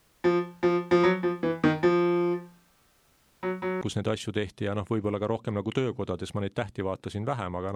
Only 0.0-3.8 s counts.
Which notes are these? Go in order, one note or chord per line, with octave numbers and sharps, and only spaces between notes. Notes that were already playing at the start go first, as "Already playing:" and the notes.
F3
F3
F3
F#3
F3
E3
D#3
F3
F#3
F#3